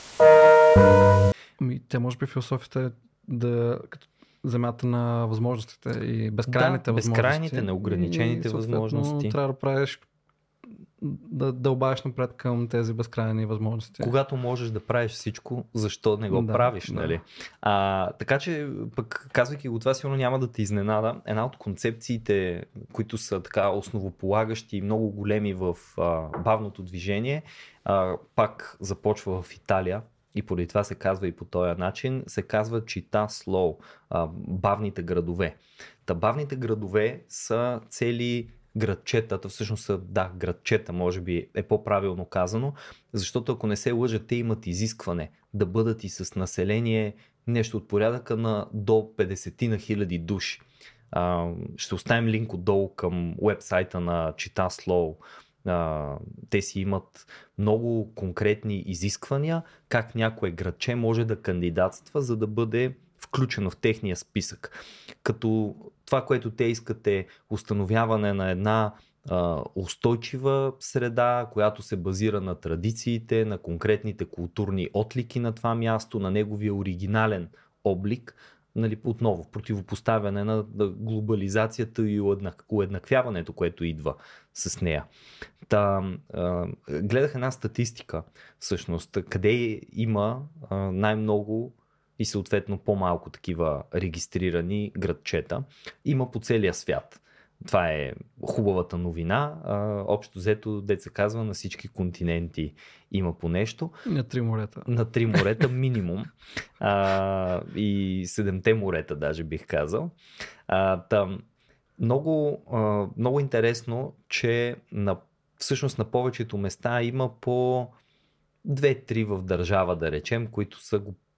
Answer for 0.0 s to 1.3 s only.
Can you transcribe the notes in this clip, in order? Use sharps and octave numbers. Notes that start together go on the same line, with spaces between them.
A#4 D#5
G2 B4